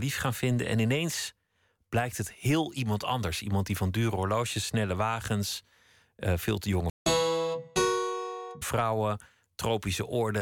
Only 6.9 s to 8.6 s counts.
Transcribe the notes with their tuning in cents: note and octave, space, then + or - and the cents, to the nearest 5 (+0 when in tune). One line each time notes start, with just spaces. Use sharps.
E3 +0 E4 -15 C#6 +0
F#4 +0 A#4 +20